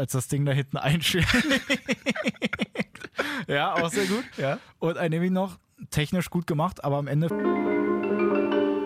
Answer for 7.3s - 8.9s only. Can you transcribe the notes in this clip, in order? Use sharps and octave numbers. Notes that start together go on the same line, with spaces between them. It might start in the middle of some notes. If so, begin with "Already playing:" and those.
Already playing: G#3 D4
C4
F4
D4
G#3
D4
F4
G4
G#3
F4
D4 G4
D4 G#4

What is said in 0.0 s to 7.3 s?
als das Ding da hinten einschlägt. ja, auch sehr gut. Ja. Und ein nämlich noch technisch gut gemacht, aber am Ende